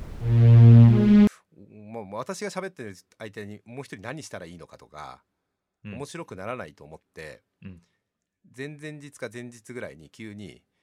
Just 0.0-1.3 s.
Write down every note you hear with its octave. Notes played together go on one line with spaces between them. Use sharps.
A#2
G#3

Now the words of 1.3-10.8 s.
もう私が喋ってる相手にもう一人何したらいいのかとか、うん。面白くならないと思ってうん。前々日か前日ぐらいに急に